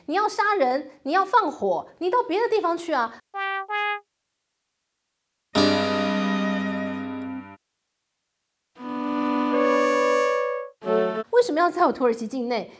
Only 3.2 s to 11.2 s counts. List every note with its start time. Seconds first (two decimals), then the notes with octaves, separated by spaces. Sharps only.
3.35 G4
3.69 G#4
5.55 G2 G3 G#3 C4 D5 D#5
8.81 B3 D4
9.52 B4 C#5 D5
10.85 F#3 A3 A4